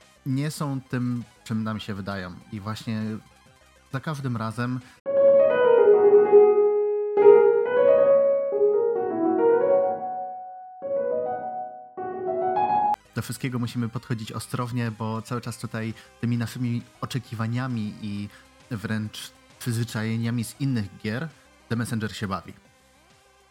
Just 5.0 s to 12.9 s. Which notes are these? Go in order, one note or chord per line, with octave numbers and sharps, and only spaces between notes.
C#5
C#5
C#5
D#5
B4
A#4
G#4
F#4
G#4
F#4
G#4
G#4
A#4
B4
C#5
D#5
C#5
G#4
A#4
F#4
E4
F#4
A#4
B4
C#5
F#5
F#5
C#5
B4
D#5
F#5
F#4
F#4
E5
F#5
G#5
G#5